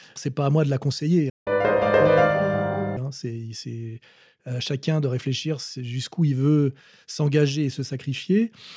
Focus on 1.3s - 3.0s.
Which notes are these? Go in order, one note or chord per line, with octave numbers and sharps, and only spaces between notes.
G#2 B4 D5
F5
G#2 C5 D#5
G#3 D5 F5
C5 D#5
D#3
B4 D5
G#2 D5 F5
G3
G#2
G3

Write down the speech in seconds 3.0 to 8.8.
Hein. c'est à chacun de réfléchir jusqu'où il veut s'engager et se sacrifier.